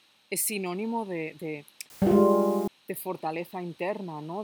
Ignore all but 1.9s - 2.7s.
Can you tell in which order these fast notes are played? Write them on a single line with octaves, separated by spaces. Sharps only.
G3 F4 G#3